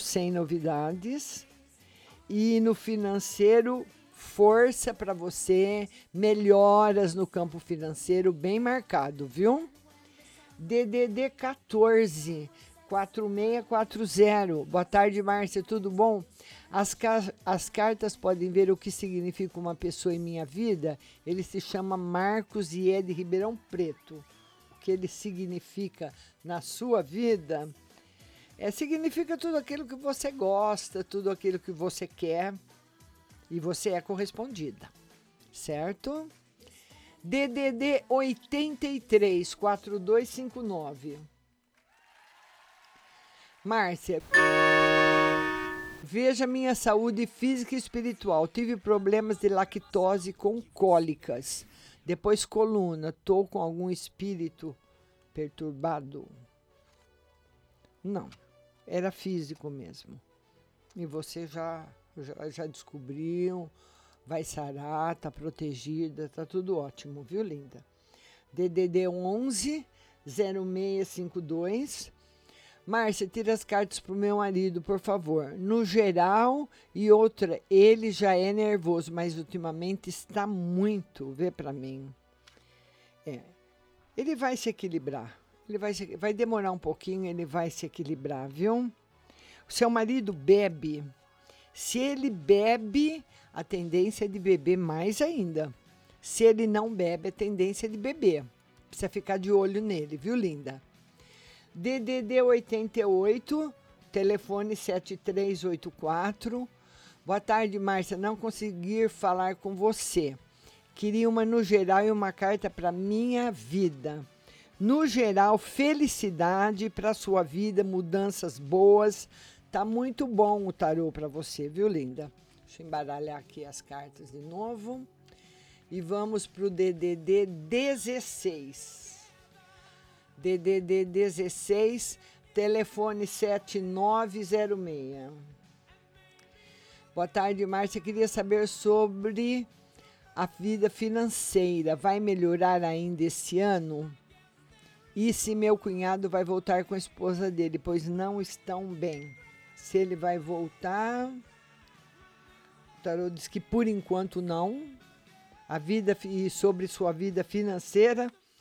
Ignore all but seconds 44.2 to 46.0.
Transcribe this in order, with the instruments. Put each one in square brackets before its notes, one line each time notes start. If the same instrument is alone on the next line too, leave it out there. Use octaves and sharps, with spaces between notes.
[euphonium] D#3 [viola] D#4 F#4 [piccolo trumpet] C#5 [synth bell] A6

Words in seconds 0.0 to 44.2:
sem novidades. E no financeiro, força para você, melhoras no campo financeiro, bem marcado, viu? DDD 14 4640. Boa tarde, Márcia, tudo bom? As, ca as cartas podem ver o que significa uma pessoa em minha vida. Ele se chama Marcos e é de Ribeirão Preto. O que ele significa na sua vida? É, significa tudo aquilo que você gosta, tudo aquilo que você quer e você é correspondida, certo? DDD 83 4259. Márcia,